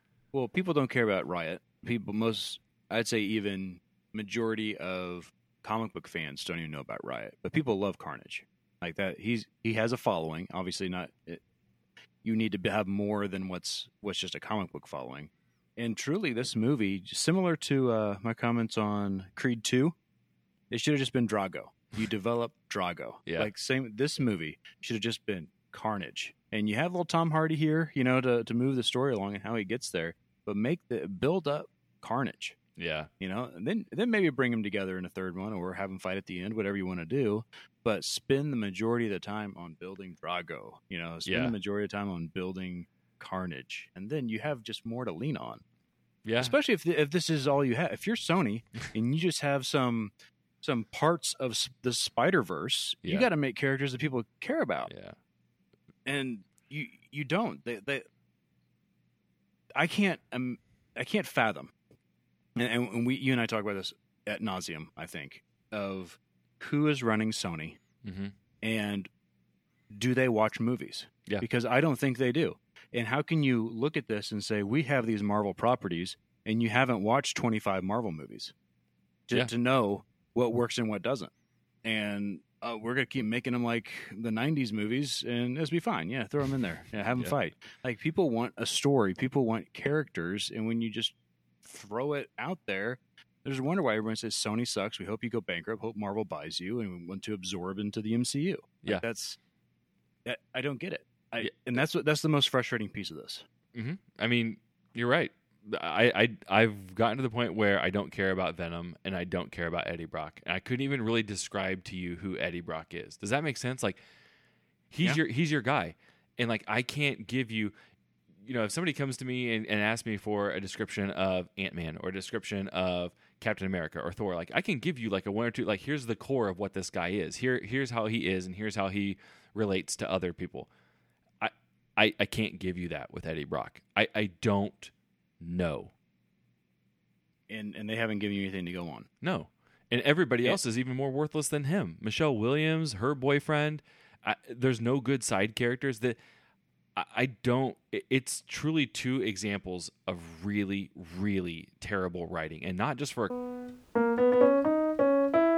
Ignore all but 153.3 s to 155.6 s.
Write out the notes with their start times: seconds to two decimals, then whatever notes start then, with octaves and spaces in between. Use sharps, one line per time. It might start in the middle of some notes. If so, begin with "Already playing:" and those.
Already playing: B3
153.95 A#3
154.18 B3
154.32 B3
154.41 C#4
154.65 D#4
154.99 C#4
155.34 E4